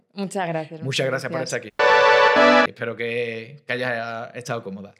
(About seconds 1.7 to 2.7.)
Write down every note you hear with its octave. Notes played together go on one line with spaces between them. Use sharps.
A4 B4 C#5 D5 F#5 A5
B3 D4 D5 E5 G#5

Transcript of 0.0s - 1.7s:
Muchas gracias. Muchas gracias, por estar aquí.